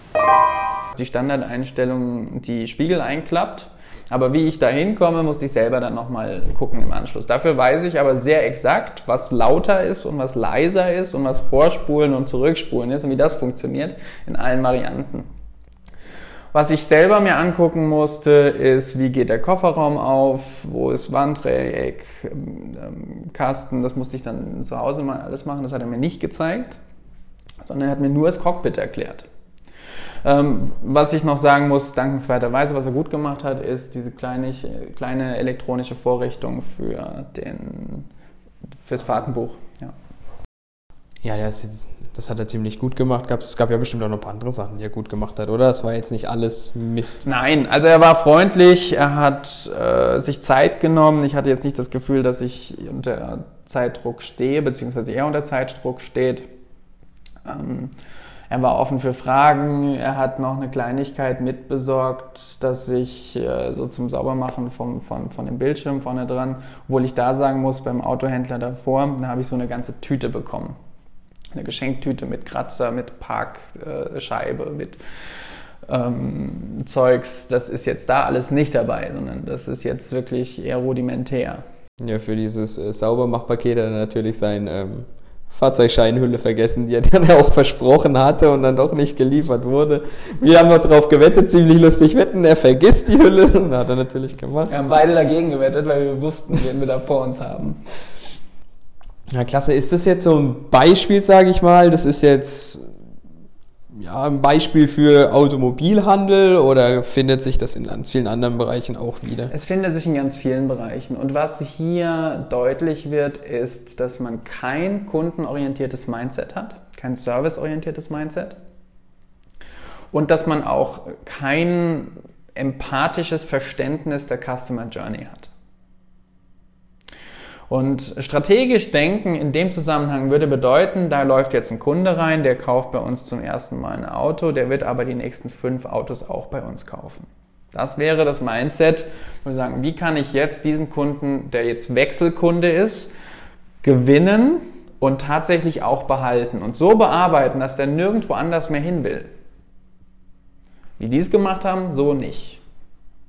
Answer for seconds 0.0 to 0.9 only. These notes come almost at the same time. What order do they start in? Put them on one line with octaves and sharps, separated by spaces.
D#5 D6 C6 G5 B5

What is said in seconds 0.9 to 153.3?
die Standardeinstellung die Spiegel einklappt. Aber wie ich da hinkomme, musste ich selber dann nochmal gucken im Anschluss. Dafür weiß ich aber sehr exakt, was lauter ist und was leiser ist und was Vorspulen und Zurückspulen ist und wie das funktioniert in allen Varianten. Was ich selber mir angucken musste, ist, wie geht der Kofferraum auf, wo ist Wanddreieck, ähm, Kasten, das musste ich dann zu Hause mal alles machen, das hat er mir nicht gezeigt, sondern er hat mir nur das Cockpit erklärt. Ähm, was ich noch sagen muss, dankenswerterweise, was er gut gemacht hat, ist diese kleine, kleine elektronische Vorrichtung für den, fürs Fahrtenbuch. Ja, ja der ist das hat er ziemlich gut gemacht. Es gab ja bestimmt auch noch ein paar andere Sachen, die er gut gemacht hat, oder? Es war jetzt nicht alles Mist. Nein, also er war freundlich, er hat äh, sich Zeit genommen. Ich hatte jetzt nicht das Gefühl, dass ich unter Zeitdruck stehe, beziehungsweise er unter Zeitdruck steht. Ähm, er war offen für Fragen. Er hat noch eine Kleinigkeit mitbesorgt, dass ich äh, so zum Saubermachen vom, von, von dem Bildschirm vorne dran, obwohl ich da sagen muss, beim Autohändler davor, da habe ich so eine ganze Tüte bekommen eine Geschenktüte mit Kratzer, mit Parkscheibe, mit ähm, Zeugs. Das ist jetzt da alles nicht dabei, sondern das ist jetzt wirklich eher rudimentär. Ja, für dieses äh, Saubermachpaket hat er natürlich sein ähm, Fahrzeugscheinhülle vergessen, die er dann auch versprochen hatte und dann doch nicht geliefert wurde. Wir haben noch darauf gewettet, ziemlich lustig wetten, er vergisst die Hülle und hat er natürlich gemacht. Wir haben beide dagegen gewettet, weil wir wussten, wen wir da vor uns haben. Ja, klasse. Ist das jetzt so ein Beispiel, sage ich mal? Das ist jetzt ja, ein Beispiel für Automobilhandel oder findet sich das in ganz vielen anderen Bereichen auch wieder? Es findet sich in ganz vielen Bereichen. Und was hier deutlich wird, ist, dass man kein kundenorientiertes Mindset hat, kein serviceorientiertes Mindset. Und dass man auch kein empathisches Verständnis der Customer Journey hat. Und strategisch denken in dem Zusammenhang würde bedeuten, da läuft jetzt ein Kunde rein, der kauft bei uns zum ersten Mal ein Auto, der wird aber die nächsten fünf Autos auch bei uns kaufen. Das wäre das Mindset, wo wir sagen, wie kann ich jetzt diesen Kunden, der jetzt Wechselkunde ist, gewinnen und tatsächlich auch behalten und so bearbeiten, dass der nirgendwo anders mehr hin will. Wie die es gemacht haben, so nicht.